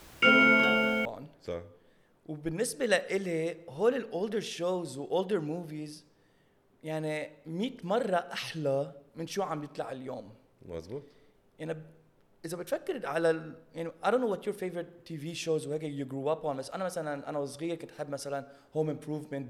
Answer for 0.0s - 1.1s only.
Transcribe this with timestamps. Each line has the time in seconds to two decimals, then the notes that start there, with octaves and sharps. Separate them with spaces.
0.22 A3 C4 B4 F6 C#7 F7
0.41 A3
0.59 C#5 F#5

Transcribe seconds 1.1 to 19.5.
on. صح وبالنسبة لإلي هول ال older shows و older movies يعني 100 مرة أحلى من شو عم يطلع اليوم. مزبوط يعني إذا بتفكر على ال... يعني I don't know what your favorite TV shows وهيك you grew up on بس أنا مثلا أنا وصغير كنت أحب مثلا Home Improvement